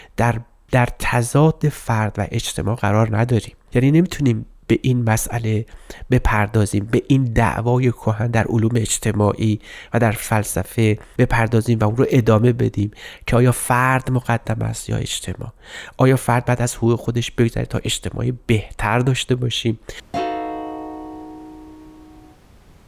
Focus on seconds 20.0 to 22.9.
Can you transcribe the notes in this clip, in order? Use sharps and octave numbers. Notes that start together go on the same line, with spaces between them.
D#4 F#4 A4 B4 D#5 F5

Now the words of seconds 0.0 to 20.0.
در در تضاد فرد و اجتماع قرار نداریم. یعنی نمی‌تونیم به این مسئله بپردازیم به این دعوای کهن در علوم اجتماعی و در فلسفه بپردازیم و اون رو ادامه بدیم که آیا فرد مقدم است یا اجتماع؟ آیا فرد بعد از حقوق خودش بگذره تا اجتماعی بهتر داشته باشیم؟